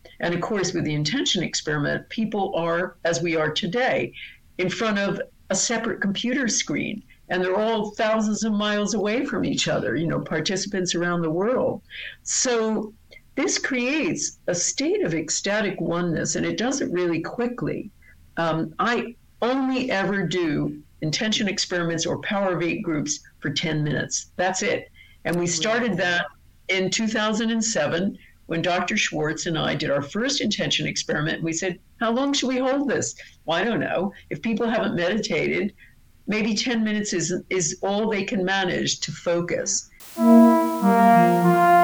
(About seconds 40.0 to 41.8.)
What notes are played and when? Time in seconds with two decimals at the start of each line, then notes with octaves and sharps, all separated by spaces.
40.18 A#3 E4
40.81 G3 A#3
41.13 F3
41.45 F4